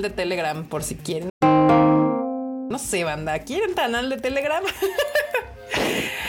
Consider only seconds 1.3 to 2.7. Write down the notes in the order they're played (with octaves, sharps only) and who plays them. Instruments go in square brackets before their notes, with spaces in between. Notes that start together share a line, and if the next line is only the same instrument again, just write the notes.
[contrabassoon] D#3 [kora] C4
[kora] A#3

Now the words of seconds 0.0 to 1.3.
de Telegram por si quieren,